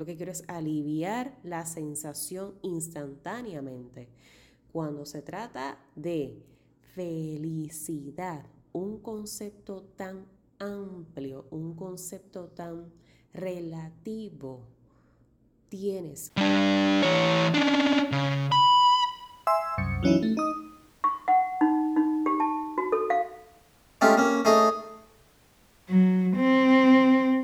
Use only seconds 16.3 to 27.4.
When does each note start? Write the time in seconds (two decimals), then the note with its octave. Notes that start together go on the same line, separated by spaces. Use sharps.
16.37 G3 D4
17.03 E3 C#5
17.54 C#4 D4
18.12 C#3
18.52 B5
19.47 E5 G#5 C6 E6
19.78 C2 F#2 C#7
20.03 E3 F#3 C#4 D#4 E4
20.23 A3
20.37 D#4 D#6
21.04 C#6
21.28 F#5
21.61 D#4
21.96 D#4
22.26 G4
22.40 A5
22.78 F#4
22.92 A4
23.10 F5
24.01 G#3 A3 C#4 F4 G4
24.17 A#3 C#4
24.45 A3 D#4 G#4 C#5 D#5
25.89 F#3
26.36 C4